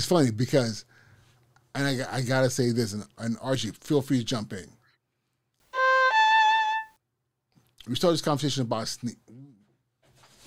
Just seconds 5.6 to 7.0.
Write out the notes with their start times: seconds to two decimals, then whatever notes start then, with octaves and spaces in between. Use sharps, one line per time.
5.76 C5
6.13 A5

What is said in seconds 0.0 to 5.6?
funny because, and I, I gotta say this, and, and Archie, feel free to jump in